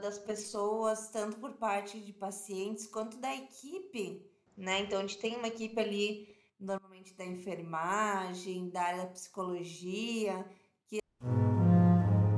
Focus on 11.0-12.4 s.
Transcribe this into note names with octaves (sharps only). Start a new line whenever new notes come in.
G#2 B2
F3
F2 G#2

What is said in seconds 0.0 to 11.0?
das pessoas, tanto por parte de pacientes quanto da equipe, né? Então a gente tem uma equipe ali, normalmente da enfermagem, da área da psicologia, que